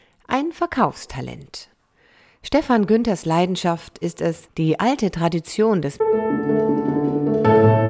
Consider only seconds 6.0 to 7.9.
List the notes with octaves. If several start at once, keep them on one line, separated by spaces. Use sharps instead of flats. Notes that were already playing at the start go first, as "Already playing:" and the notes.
Already playing: A4
A3
D3
A3
D3
D3
D3
A3
A2 A4
A2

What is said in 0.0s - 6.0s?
ein Verkaufstalent. Stefan Günthers Leidenschaft ist es, die alte Tradition des